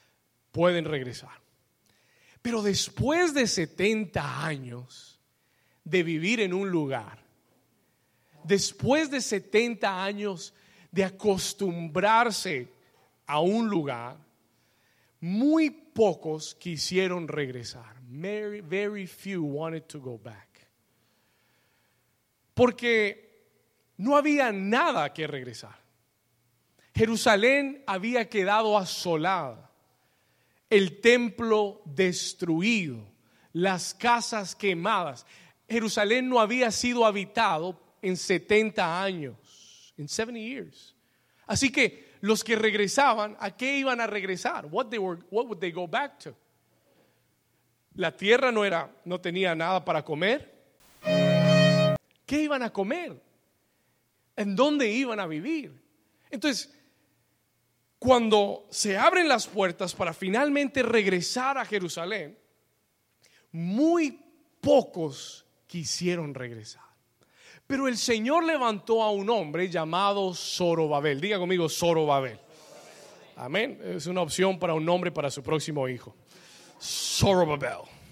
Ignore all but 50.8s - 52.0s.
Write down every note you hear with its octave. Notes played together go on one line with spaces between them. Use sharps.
C#3 F3 D#5
D#5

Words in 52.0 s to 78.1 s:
¿Qué iban a comer? ¿En dónde iban a vivir? Entonces, cuando se abren las puertas para finalmente regresar a Jerusalén, muy pocos quisieron regresar. Pero el Señor levantó a un hombre llamado Zorobabel. Diga conmigo Zorobabel. Amén. Es una opción para un nombre para su próximo hijo. Zorobabel.